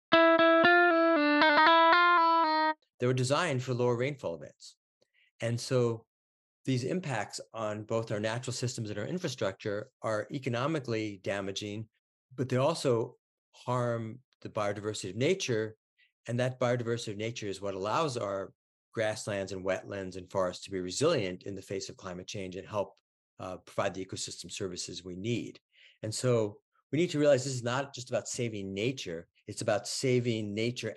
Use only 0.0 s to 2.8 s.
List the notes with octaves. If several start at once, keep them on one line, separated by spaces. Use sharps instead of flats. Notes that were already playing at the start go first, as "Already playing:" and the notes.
E4
E4
F4
E4
D4
D#4
D4
D#4
E4
F4
E4
D#4